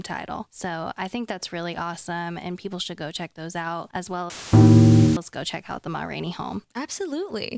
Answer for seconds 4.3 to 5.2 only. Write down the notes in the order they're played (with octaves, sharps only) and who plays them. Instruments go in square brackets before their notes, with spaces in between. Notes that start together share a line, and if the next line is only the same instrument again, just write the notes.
[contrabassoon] D#2 [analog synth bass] A2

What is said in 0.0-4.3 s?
title. So I think that's really awesome, and people should go check those out as well